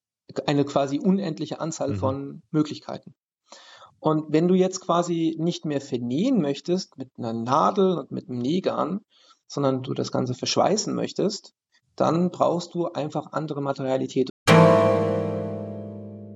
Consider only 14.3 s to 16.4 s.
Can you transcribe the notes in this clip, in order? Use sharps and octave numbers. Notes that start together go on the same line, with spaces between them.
G#2 E3 F3 G3 A3 A#3